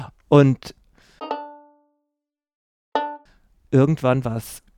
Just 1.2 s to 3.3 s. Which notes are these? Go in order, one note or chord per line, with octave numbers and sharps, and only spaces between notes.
D#4
D4
D4